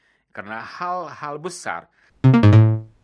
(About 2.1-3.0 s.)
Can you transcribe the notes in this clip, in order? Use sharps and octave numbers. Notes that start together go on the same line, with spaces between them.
C3
A#3
G#2
A2